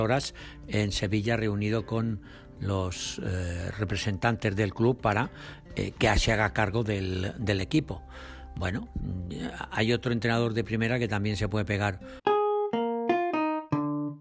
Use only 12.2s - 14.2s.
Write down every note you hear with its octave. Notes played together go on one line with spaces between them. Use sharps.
G#4
A#3
F4
D#4
D3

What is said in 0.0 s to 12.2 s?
horas en Sevilla reunido con los representantes del club para que se haga cargo del, del equipo. Bueno, hay otro entrenador de primera que también se puede pegar